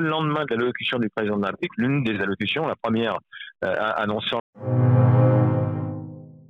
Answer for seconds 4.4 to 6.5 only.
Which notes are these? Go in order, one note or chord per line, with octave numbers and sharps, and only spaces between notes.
G#2 B2 D#3 C4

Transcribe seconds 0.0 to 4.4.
lendemain de l'allocution du président de la République, l'une des allocutions, la première annonçant